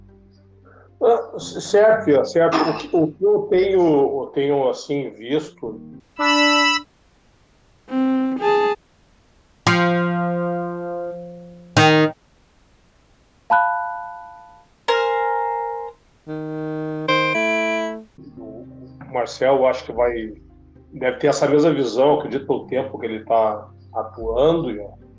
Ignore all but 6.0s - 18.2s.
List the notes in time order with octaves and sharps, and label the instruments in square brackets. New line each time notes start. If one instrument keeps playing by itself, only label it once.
[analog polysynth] D4 [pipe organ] B5 E6
[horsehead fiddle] C4
G#4 A5
[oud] F3
D#3
[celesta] F5 A5 B5 F#6
[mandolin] A#4 C5 G#5
[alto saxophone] D#3
[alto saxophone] D#3 [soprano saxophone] C5 [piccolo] D7
[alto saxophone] A3 [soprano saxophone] E4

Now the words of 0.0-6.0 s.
Ah, certo, certo. O que eu tenho, eu tenho assim visto,